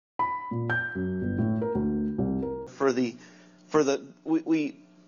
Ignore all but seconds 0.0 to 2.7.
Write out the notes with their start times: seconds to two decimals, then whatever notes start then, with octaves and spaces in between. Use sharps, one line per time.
0.19 B5
0.51 A#2
0.70 G6
0.95 F#2
1.21 G1
1.38 A2
1.62 A#4
1.75 D2
2.18 C2
2.42 A#4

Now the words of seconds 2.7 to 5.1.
For the, for the, we, we